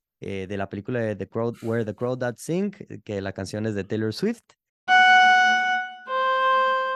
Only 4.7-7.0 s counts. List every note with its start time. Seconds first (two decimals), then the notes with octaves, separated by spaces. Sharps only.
4.89 F#5
6.08 C5